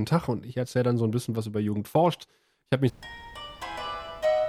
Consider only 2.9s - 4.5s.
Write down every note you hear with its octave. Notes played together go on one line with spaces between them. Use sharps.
A#4
D5
E4 C5 G#5 B5
B4 D5 E5
D#5 E5 F#5 E6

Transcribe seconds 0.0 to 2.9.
Tag und ich erzähle dann so ein bisschen was über Jugend forscht. Ich habe mich